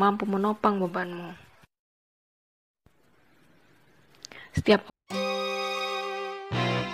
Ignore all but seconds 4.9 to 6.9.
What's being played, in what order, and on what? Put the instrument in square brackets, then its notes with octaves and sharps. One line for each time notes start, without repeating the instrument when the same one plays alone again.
[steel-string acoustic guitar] G3 C5 [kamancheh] G4 [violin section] C#6 D#6
[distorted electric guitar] B1 [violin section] E4 F4